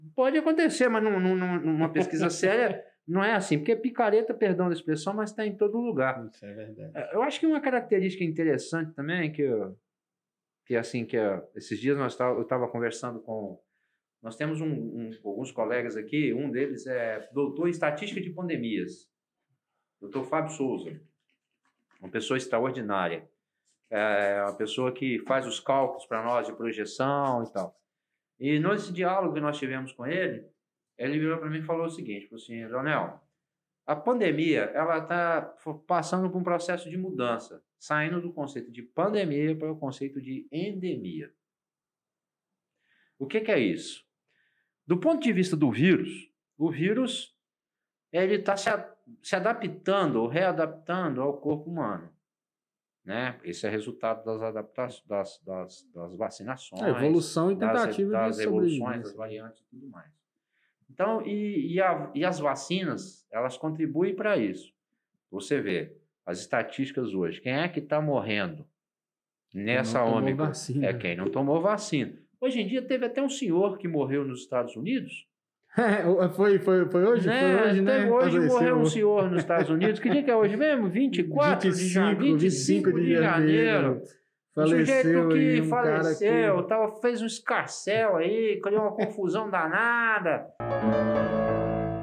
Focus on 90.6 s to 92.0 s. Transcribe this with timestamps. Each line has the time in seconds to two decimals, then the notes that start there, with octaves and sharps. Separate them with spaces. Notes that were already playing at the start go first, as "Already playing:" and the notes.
Already playing: A#1
90.71 C#5
90.82 A2
90.92 D5
91.15 A1 C#5
91.48 A1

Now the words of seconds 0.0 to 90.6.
Pode acontecer, mas não, não, numa pesquisa séria não é assim, porque picareta, perdão da expressão, mas está em todo lugar. Isso é verdade. É, eu acho que uma característica interessante também, que, que assim, que esses dias nós eu estava conversando com. Nós temos um, um, alguns colegas aqui, um deles é doutor em estatística de pandemias, doutor Fábio Souza, uma pessoa extraordinária. É uma pessoa que faz os cálculos para nós de projeção e tal. E nesse diálogo que nós tivemos com ele, ele virou para mim e falou o seguinte, falou assim, Leonel, a pandemia ela está passando por um processo de mudança, saindo do conceito de pandemia para o conceito de endemia. O que, que é isso? Do ponto de vista do vírus, o vírus ele está se, se adaptando ou readaptando ao corpo humano. Né? Esse é resultado das adaptações, das, das, das vacinações, a evolução e tentativa das, das evoluções, das variantes e tudo mais. Então, e, e, a, e as vacinas, elas contribuem para isso. Você vê as estatísticas hoje. Quem é que está morrendo nessa ômega? É quem não tomou vacina. Hoje em dia teve até um senhor que morreu nos Estados Unidos. foi, foi, foi hoje? Né? Foi hoje, né? Hoje morreu um senhor nos Estados Unidos. Que dia que é hoje mesmo? 24 25, de janeiro. 25 de janeiro. Faleceu, o sujeito que um faleceu, que... Tava, fez um escarcel aí, criou uma confusão danada.